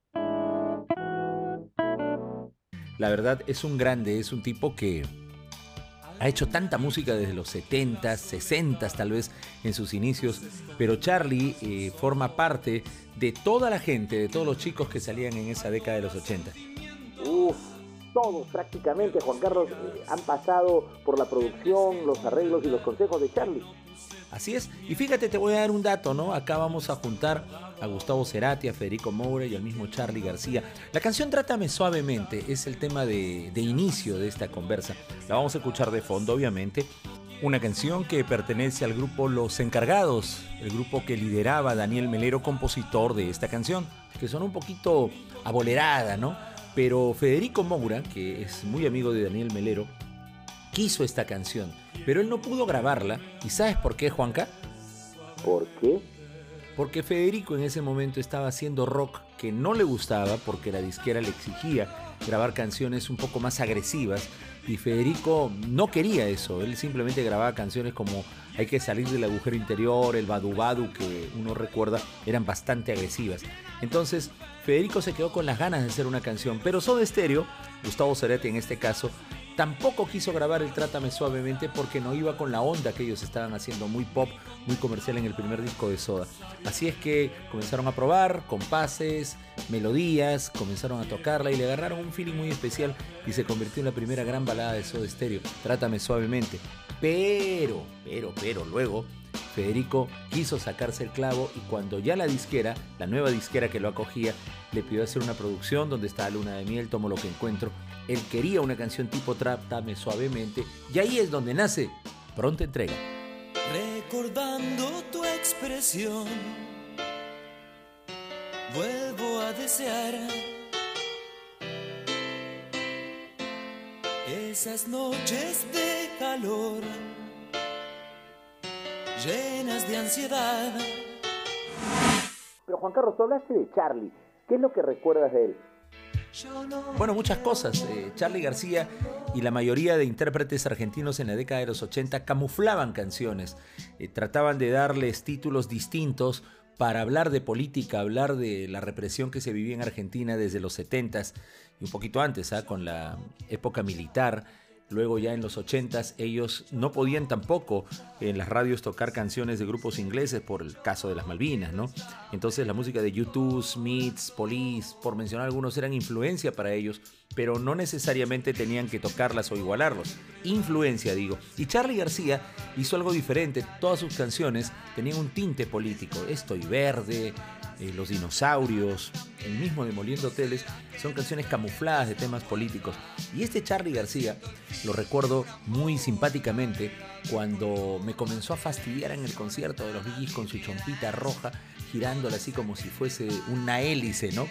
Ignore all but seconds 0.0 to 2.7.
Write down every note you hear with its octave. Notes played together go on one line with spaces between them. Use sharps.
A1 A2 G#3 D4 E4
E4
A1 G#2 E3 F#4
B1 B2 F#3 A3 E4
D4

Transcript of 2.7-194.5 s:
la verdad, es un grande, es un tipo que ha hecho tanta música desde los 70, 60 tal vez en sus inicios, pero Charlie eh, forma parte de toda la gente, de todos los chicos que salían en esa década de los 80. Uf, todos prácticamente, Juan Carlos, eh, han pasado por la producción, los arreglos y los consejos de Charlie. Así es. Y fíjate, te voy a dar un dato, ¿no? Acá vamos a juntar a Gustavo Cerati, a Federico Moura y al mismo Charlie García. La canción Trátame Suavemente es el tema de, de inicio de esta conversa. La vamos a escuchar de fondo, obviamente. Una canción que pertenece al grupo Los Encargados, el grupo que lideraba Daniel Melero, compositor de esta canción, que son un poquito abolerada, ¿no? Pero Federico Moura, que es muy amigo de Daniel Melero, quiso esta canción, pero él no pudo grabarla. ¿Y sabes por qué, Juanca? ¿Por qué? Porque Federico en ese momento estaba haciendo rock que no le gustaba porque la disquera le exigía grabar canciones un poco más agresivas y Federico no quería eso, él simplemente grababa canciones como Hay que salir del agujero interior, el Badu Badu que uno recuerda eran bastante agresivas. Entonces Federico se quedó con las ganas de hacer una canción, pero Soda Stereo, Gustavo Cerati en este caso, Tampoco quiso grabar el Trátame Suavemente porque no iba con la onda que ellos estaban haciendo, muy pop, muy comercial en el primer disco de Soda. Así es que comenzaron a probar compases, melodías, comenzaron a tocarla y le agarraron un feeling muy especial y se convirtió en la primera gran balada de Soda Stereo, Trátame Suavemente. Pero, pero, pero luego Federico quiso sacarse el clavo y cuando ya la disquera, la nueva disquera que lo acogía, le pidió hacer una producción donde está Luna de Miel, Tomo lo que encuentro, él quería una canción tipo trap, dame suavemente, y ahí es donde nace Pronta Entrega. Recordando tu expresión, vuelvo a desear esas noches de calor llenas de ansiedad. Pero Juan Carlos, tú hablaste de Charlie. ¿Qué es lo que recuerdas de él? Bueno, muchas cosas. Eh, Charlie García y la mayoría de intérpretes argentinos en la década de los 80 camuflaban canciones, eh, trataban de darles títulos distintos para hablar de política, hablar de la represión que se vivía en Argentina desde los 70s y un poquito antes, ¿ah? con la época militar Luego ya en los 80s ellos no podían tampoco en las radios tocar canciones de grupos ingleses por el caso de las Malvinas, ¿no? Entonces la música de YouTube, Smiths, Police, por mencionar algunos, eran influencia para ellos, pero no necesariamente tenían que tocarlas o igualarlos. Influencia, digo. Y Charlie García hizo algo diferente. Todas sus canciones tenían un tinte político. Estoy verde, eh, Los dinosaurios, el mismo Demoliendo Hoteles, son canciones camufladas de temas políticos. Y este Charlie García lo recuerdo muy simpáticamente cuando me comenzó a fastidiar en el concierto de los Billys con su chompita roja, girándola así como si fuese una hélice, ¿no?